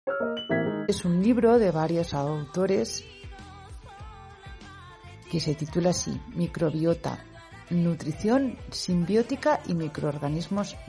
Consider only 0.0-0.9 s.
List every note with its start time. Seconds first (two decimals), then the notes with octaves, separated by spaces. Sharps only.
0.07 C#5 E6 F6
0.20 A#3 D#5
0.37 F#7
0.49 A1 A#3 C4 E5 G#6 B6
0.66 D#3 G#3 D#4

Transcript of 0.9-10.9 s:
es un libro de varios autores que se titula así, Microbiota, Nutrición simbiótica y microorganismos